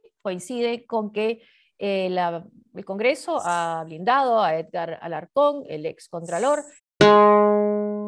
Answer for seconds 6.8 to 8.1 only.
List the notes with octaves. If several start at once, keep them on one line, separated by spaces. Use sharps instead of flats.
G#3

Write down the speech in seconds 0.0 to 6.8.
coincide con que eh, el Congreso ha blindado a Edgar Alarcón, el ex contralor